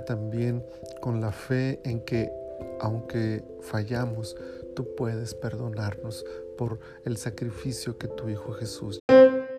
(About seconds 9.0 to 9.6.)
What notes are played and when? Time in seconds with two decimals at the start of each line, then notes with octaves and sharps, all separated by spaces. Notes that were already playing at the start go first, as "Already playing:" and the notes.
9.09 C4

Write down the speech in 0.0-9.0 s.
también con la fe en que, aunque fallamos, tú puedes perdonarnos por el sacrificio que tu Hijo Jesús